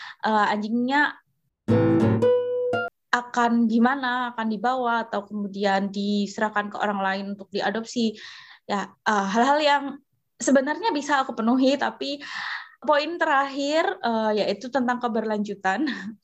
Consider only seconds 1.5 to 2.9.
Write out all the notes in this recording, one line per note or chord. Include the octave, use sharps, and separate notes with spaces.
A2 C3 E3 A3
F#2 A2 C3 C#4
B4
F5